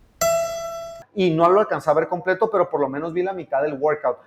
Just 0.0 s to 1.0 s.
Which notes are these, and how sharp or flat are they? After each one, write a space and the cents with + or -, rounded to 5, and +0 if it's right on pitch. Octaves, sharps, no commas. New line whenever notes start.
E5 +25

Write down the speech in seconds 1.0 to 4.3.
y no lo alcanzé a ver completo, pero por lo menos vi la mitad del workout,